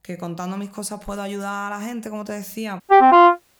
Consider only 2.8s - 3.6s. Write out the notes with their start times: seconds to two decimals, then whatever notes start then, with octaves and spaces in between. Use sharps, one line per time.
2.91 G4
3.01 C4
3.12 F4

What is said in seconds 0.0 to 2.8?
¿Que contando mis cosas puedo ayudar a la gente, como te decía?